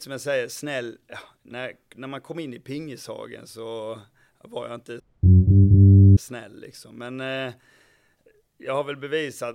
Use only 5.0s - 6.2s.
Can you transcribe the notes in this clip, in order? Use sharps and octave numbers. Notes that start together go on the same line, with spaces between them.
F#2
G2
G2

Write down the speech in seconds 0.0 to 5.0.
som jag säger, snäll, ja, när, när man kom in i pingishagen så var jag inte